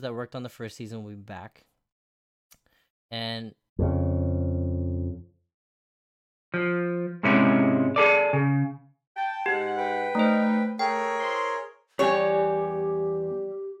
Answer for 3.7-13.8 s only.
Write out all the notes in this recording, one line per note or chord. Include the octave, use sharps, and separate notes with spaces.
F2 C#3
F3
G#2 C3 G#3 C#4 E4
G#4 A4 D5
C#3
G5 A5
G#2 G4 F#5
B4 G5
A3 D#4 C5
A3 G#4 A#4 C#5 G5
E4 C5 C6
E2 G3 E4 G4 C#5 G#5